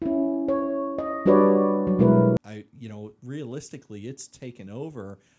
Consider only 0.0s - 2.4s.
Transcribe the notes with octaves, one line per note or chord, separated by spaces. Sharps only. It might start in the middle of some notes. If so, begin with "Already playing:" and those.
C#4 E4
C#5
D#5
G3 D4 F#4 B4 C#5 D5
F#3
B2 G#3 E4 A#4 B4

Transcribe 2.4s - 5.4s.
I, you know, realistically, it's taken over.